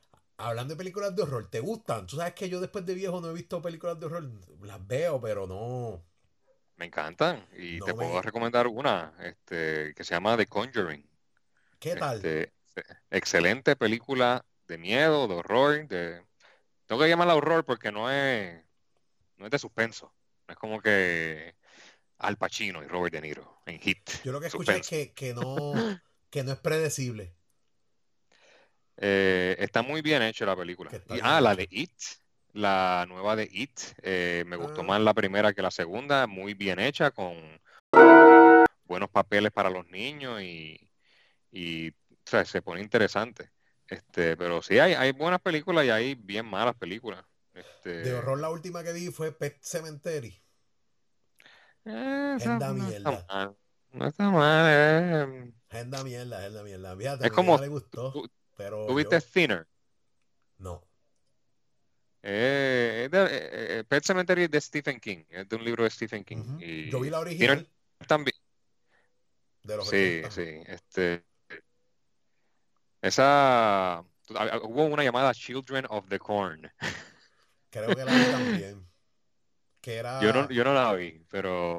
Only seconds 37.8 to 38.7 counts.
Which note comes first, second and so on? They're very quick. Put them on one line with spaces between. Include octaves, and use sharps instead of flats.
E5 A#4 F#5 E4